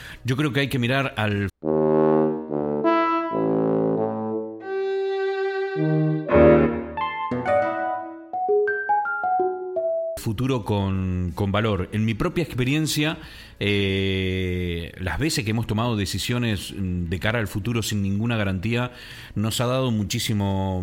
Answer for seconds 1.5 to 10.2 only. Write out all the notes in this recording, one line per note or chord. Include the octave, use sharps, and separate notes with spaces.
D#2
D2
E4
A1
A2
G4
D#3
D#2 C#3 F4 D5
A5 C6
F2 B2
G#2 D5 D#5 F#5
E4
F#5
G#4
G6
G#5
F6
F#5
F#4
E5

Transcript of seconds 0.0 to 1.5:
Yo creo que hay que mirar al